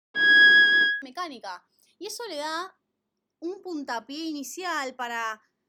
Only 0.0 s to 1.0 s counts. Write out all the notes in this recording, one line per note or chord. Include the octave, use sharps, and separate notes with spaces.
G#6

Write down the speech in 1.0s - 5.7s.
mecánica. Y eso le da un puntapié inicial para